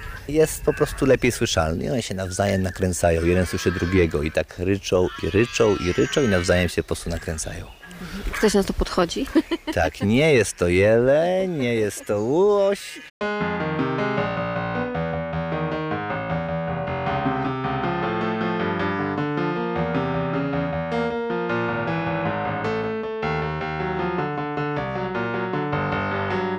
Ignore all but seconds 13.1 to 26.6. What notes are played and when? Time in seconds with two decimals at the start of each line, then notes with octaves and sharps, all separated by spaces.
13.21 G#3
13.40 F2
13.60 D#3
13.79 C3
13.98 G#3
14.17 A#1
14.37 A#1
14.56 A#1
14.75 B3
14.94 E2
15.13 E2
15.33 E2
15.52 D#3
15.71 D#3
15.91 G#2
16.10 A1
16.29 E2
16.48 E2
16.67 F1
16.87 F1
17.06 C#2
17.25 C3
17.45 C3
17.64 C#2
17.83 F3
18.02 A2
18.21 A3
18.41 F3
18.60 G2
18.79 G2
18.99 D3
19.18 D3
19.37 F3
19.56 A#3
19.75 E2
19.95 C3
20.14 E2
20.33 C#3
20.53 E2
20.72 E2
20.92 A#3
21.10 A#3
21.30 F3
21.49 A#2
21.68 G#1
21.87 E3
22.06 G#1
22.25 G#2
22.45 A1
22.64 A3
22.83 A3
23.03 A3
23.22 D#2
23.42 D#2
23.61 D#2
23.80 F#3
23.99 F3
24.18 D3
24.38 D3
24.57 D3
24.76 C2
24.95 F#3
25.15 A#2
25.34 F#3
25.53 D3
25.72 G1
25.92 G1
26.11 G2
26.30 F#3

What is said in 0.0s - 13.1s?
jest po prostu lepiej słyszalny. I one się nawzajem nakręcają. Jeden słyszy drugiego i tak ryczą i ryczą i ryczą i nawzajem się po prostu nakręcają. Ktoś na to podchodzi? Tak, nie jest to jeleń, nie jest to łoś,